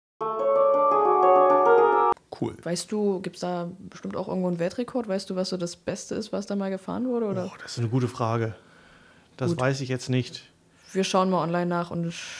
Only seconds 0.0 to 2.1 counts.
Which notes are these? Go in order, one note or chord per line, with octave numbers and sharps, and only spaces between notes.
A3
C#5
D5
D4
G#4
F#4
C#5
D4
D4
A#4
G#4
E6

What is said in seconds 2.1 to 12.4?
Cool. Weißt du, gibt es da bestimmt auch irgendwo einen Weltrekord? Weißt du, was so das Beste ist, was da mal gefahren wurde? Oder? Oh, das ist eine gute Frage. Das Gut. weiß ich jetzt nicht. Wir schauen mal online nach und